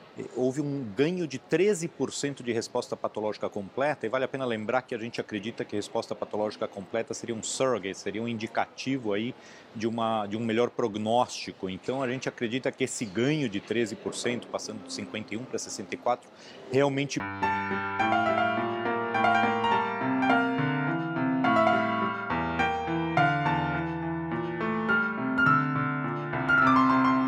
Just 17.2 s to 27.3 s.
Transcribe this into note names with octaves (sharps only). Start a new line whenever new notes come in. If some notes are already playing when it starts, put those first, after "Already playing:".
Already playing: G2
G3 A5
G3
A2 G5
F5
G3 E5
F5
A#2
A#3
A2 G5
F5
G5
A#3
A#5
G3 A5
C3
G5
A#3 F5
D3
E3
C3
A2 F5
E5
F5
G3
G3
E2
A#3 G5
E3
D3 F5
E2 A5
E3
E3
A#2
A3
G3 F6
C3
F6
D3 E6
D3
A#2
C2
F6
C3 E6
D6
C6
C3 C6
C6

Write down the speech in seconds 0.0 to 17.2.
Houve um ganho de 13% de resposta patológica completa, e vale a pena lembrar que a gente acredita que resposta patológica completa seria um surrogate, seria um indicativo aí de, uma, de um melhor prognóstico. Então a gente acredita que esse ganho de 13%, passando de 51% para 64%, realmente